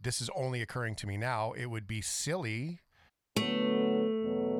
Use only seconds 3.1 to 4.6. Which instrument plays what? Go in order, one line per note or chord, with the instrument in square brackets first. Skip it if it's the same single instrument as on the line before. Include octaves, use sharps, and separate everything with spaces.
[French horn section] D3 F#3 B3 [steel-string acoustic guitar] A3
[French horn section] E2 B2 F#3 B3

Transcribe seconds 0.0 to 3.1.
This is only occurring to me now. It would be silly